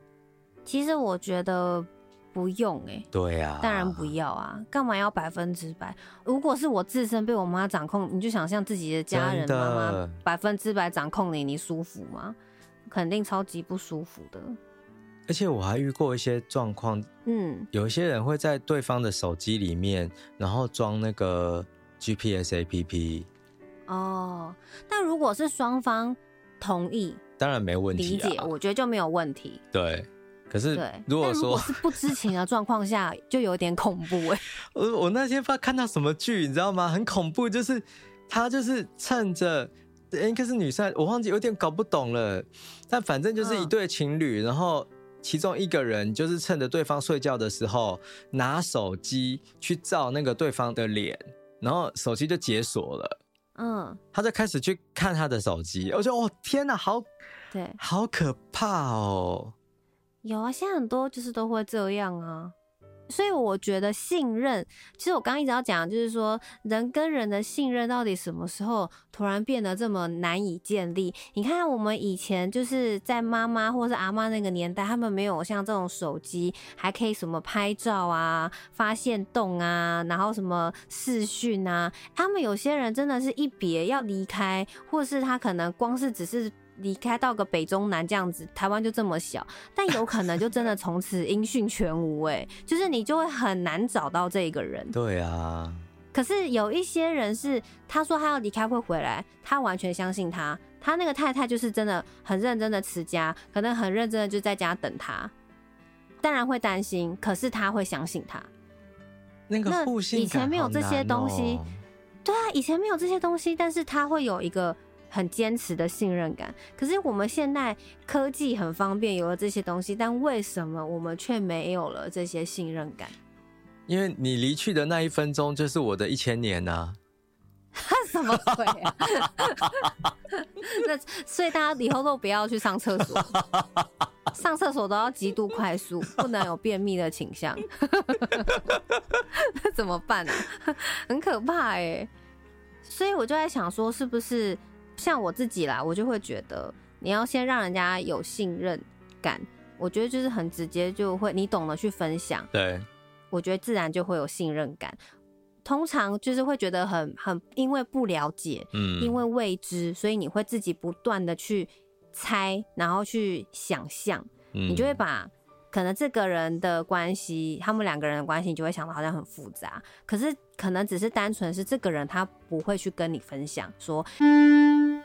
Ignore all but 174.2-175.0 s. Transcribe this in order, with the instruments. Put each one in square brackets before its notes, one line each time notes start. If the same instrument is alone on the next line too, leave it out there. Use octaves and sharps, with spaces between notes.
[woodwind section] D4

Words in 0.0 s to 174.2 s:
其实我觉得。不用哎、欸，对呀、啊，当然不要啊！干嘛要百分之百？如果是我自身被我妈掌控，你就想象自己的家人妈妈百分之百掌控你，你舒服吗？肯定超级不舒服的。而且我还遇过一些状况，嗯，有一些人会在对方的手机里面，然后装那个 GPS APP。哦，但如果是双方同意，当然没问题、啊，理解，我觉得就没有问题。对。可是，如果说不知情的状况下，就有点恐怖哎、欸。我我那天不知道看到什么剧，你知道吗？很恐怖，就是他就是趁着应该是女生，我忘记有点搞不懂了。但反正就是一对情侣，然后其中一个人就是趁着对方睡觉的时候，拿手机去照那个对方的脸，然后手机就解锁了。嗯，他就开始去看他的手机，我觉得哦天哪，好对，好可怕哦。有啊，现在很多就是都会这样啊，所以我觉得信任，其实我刚刚一直要讲，就是说人跟人的信任到底什么时候突然变得这么难以建立？你看我们以前就是在妈妈或是阿妈那个年代，他们没有像这种手机，还可以什么拍照啊、发现动啊，然后什么视讯啊，他们有些人真的是一别要离开，或是他可能光是只是。离开到个北中南这样子，台湾就这么小，但 有可能就真的从此音讯全无哎，就是你就会很难找到这一个人。对啊，可是有一些人是他说他要离开会回来，他完全相信他，他那个太太就是真的很认真的持家，可能很认真的就在家等他，当然会担心，可是他会相信他。那个。以前没有这些东西，对啊，以前没有这些东西，但是他会有一个。很坚持的信任感。可是我们现在科技很方便，有了这些东西，但为什么我们却没有了这些信任感？因为你离去的那一分钟就是我的一千年呐、啊！什么鬼啊？那所以大家以后都不要去上厕所，上厕所都要极度快速，不能有便秘的倾向。那怎么办呢、啊？很可怕哎、欸！所以我就在想说，是不是像我自己啦？我就会觉得，你要先让人家有信任感。我觉得就是很直接，就会你懂得去分享。对。我觉得自然就会有信任感，通常就是会觉得很很，因为不了解，嗯，因为未知，所以你会自己不断的去猜，然后去想象，嗯，你就会把可能这个人的关系，他们两个人的关系，你就会想到好像很复杂，可是可能只是单纯是这个人他不会去跟你分享，说，